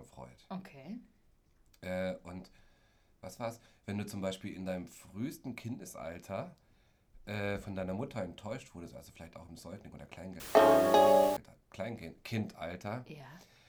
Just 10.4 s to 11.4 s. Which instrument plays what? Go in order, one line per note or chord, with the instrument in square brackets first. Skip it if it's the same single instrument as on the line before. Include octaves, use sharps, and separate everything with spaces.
[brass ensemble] G2 C#5 [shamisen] F3 D#4 A4 [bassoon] C#4 [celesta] E5
[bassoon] D4 [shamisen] G#4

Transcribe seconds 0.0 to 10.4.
Freud. Okay. Äh, und was war's? Wenn du zum Beispiel in deinem frühesten Kindesalter äh, von deiner Mutter enttäuscht wurdest, also vielleicht auch im Säugling- oder